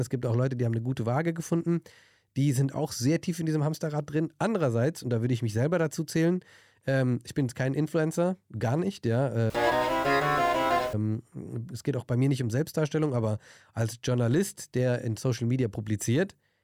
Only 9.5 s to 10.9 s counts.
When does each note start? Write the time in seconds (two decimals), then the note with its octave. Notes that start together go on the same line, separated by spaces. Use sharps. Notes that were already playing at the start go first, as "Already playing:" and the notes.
9.54 A#2 D4
9.66 E4
9.71 B2 D#4
9.88 C3 E4
10.04 C#3 F4
10.20 D3 F#4
10.37 B2 F4
10.54 C3 E4
10.70 B2 F4